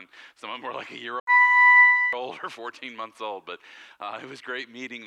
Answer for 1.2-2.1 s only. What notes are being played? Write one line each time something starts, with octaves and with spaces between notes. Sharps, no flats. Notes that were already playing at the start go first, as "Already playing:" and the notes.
B5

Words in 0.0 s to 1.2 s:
and some of them were like a year